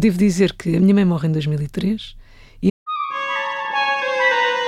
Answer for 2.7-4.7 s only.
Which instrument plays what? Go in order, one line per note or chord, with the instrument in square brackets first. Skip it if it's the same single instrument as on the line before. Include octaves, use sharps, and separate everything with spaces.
[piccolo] D#6
D6
C#6
[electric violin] C#5 [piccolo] C6
[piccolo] B5
A5
A#5
A5
[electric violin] C#5 [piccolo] G#5
[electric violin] C5
[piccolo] B5
[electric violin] B4 [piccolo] A#5